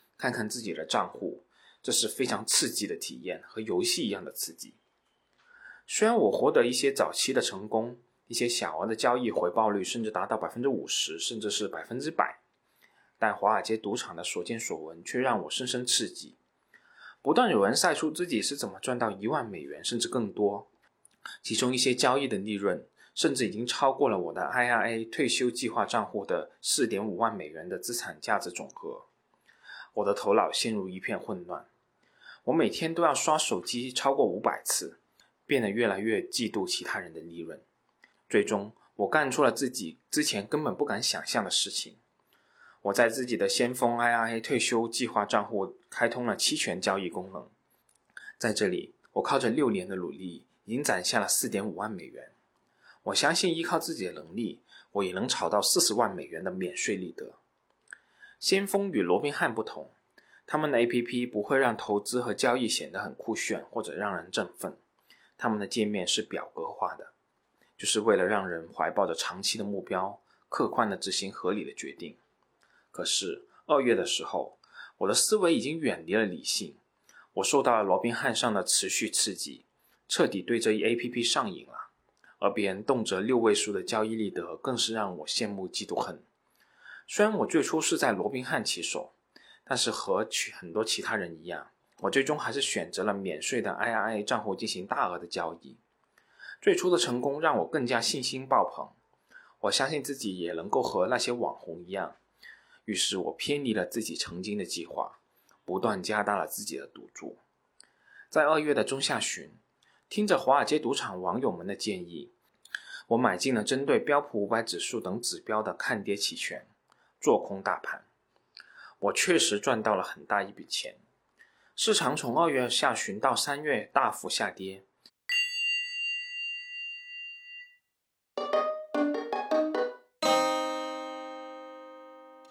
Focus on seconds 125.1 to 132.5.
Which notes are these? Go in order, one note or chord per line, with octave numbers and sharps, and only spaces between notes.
B6 F7
D5
D#5
D4
A#4
G#5
D#4
B4
C4 D#4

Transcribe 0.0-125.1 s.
看看自己的账户，这是非常刺激的体验，和游戏一样的刺激。虽然我获得一些早期的成功，一些小额的交易回报率甚至达到百分之五十，甚至是百分之百，但华尔街赌场的所见所闻却让我深深刺激。不断有人晒出自己是怎么赚到一万美元甚至更多，其中一些交易的利润。甚至已经超过了我的 IRA 退休计划账户的四点五万美元的资产价值总和。我的头脑陷入一片混乱。我每天都要刷手机超过五百次，变得越来越嫉妒其他人的利润。最终，我干出了自己之前根本不敢想象的事情。我在自己的先锋 IRA 退休计划账户开通了期权交易功能。在这里，我靠着六年的努力，已经攒下了四点五万美元。我相信依靠自己的能力，我也能炒到四十万美元的免税利得。先锋与罗宾汉不同，他们的 APP 不会让投资和交易显得很酷炫或者让人振奋。他们的界面是表格化的，就是为了让人怀抱着长期的目标，客观的执行合理的决定。可是二月的时候，我的思维已经远离了理性，我受到了罗宾汉上的持续刺激，彻底对这一 APP 上瘾了。而别人动辄六位数的交易利得，更是让我羡慕嫉妒恨。虽然我最初是在罗宾汉起手，但是和很多其他人一样，我最终还是选择了免税的 IRA 账户进行大额的交易。最初的成功让我更加信心爆棚，我相信自己也能够和那些网红一样。于是我偏离了自己曾经的计划，不断加大了自己的赌注。在二月的中下旬。听着华尔街赌场网友们的建议，我买进了针对标普五百指数等指标的看跌期权，做空大盘。我确实赚到了很大一笔钱。市场从二月下旬到三月大幅下跌，